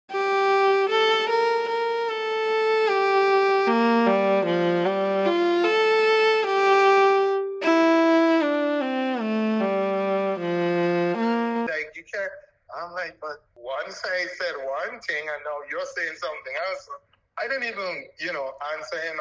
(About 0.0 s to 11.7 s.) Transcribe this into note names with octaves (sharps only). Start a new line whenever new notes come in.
G4
A4
A#4
A#4
A4
G4
A#3
G3
F3
G3
F4
A4
G4
E4
D4
C4
A3
G3
F3
A#3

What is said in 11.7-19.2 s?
Like you can't I'm like, but once I said one thing and now you're saying something else. I didn't even, you know, answer him.